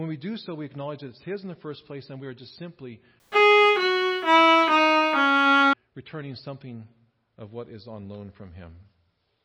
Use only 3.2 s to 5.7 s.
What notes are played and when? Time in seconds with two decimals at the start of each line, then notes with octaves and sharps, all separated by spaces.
3.33 G#4
3.79 F#4
4.25 E4
4.70 D#4
5.16 C#4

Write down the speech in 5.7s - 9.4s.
returning something of what is on loan from Him.